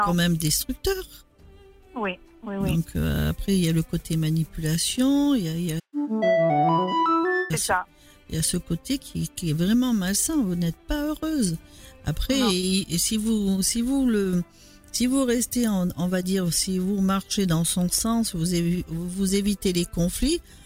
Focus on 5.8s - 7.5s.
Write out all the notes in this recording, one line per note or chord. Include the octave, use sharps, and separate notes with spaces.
D4
A3
F#3 E5
E3
D3 F#5
E3
B5
F#3
E4 B5
E4 E6
F#4 A6